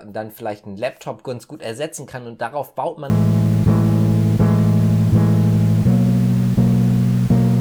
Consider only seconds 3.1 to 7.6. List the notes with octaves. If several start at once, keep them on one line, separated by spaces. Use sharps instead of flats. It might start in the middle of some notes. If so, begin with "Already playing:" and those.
Already playing: A2 E3 G#3
A2 E3 G#3
A2 E3 G#3
A2 E3 G#3
B2 F#3 A#3
B2 F#3 A#3
B2 F#3 A#3